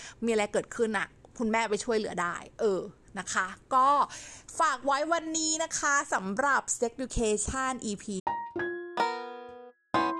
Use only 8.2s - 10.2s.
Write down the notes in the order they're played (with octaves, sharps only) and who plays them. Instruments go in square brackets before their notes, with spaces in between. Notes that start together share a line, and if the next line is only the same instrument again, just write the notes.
[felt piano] A#5
F4 G#6
[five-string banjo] B3 A#4
[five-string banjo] B3 C#4 [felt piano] E4 C6 G6